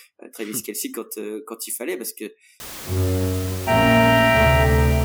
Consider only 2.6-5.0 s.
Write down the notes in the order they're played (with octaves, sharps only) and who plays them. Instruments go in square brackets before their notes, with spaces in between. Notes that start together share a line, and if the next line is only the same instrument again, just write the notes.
[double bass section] F#2
[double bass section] A#1 A#3 C#4 [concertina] E5 G5 A#5
[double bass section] A3
D2 C3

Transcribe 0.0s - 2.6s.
Travis Kelsey quand quand il fallait parce que